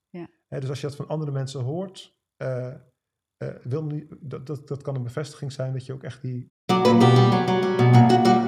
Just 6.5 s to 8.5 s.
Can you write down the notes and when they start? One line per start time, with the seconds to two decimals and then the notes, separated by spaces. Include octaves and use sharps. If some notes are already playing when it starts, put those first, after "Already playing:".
6.69 F#3 D5
6.85 A#2 B4
7.00 B2 G4
7.16 G3
7.32 F#3
7.48 F#3
7.63 G3
7.79 B2
7.93 A#2 F#4
8.09 A#2 F#4
8.25 G3 F#4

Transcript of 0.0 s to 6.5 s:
Ja. Dus als je dat van andere mensen hoort, eh, eh, wil niet, dat, dat, dat kan een bevestiging zijn dat je ook echt die,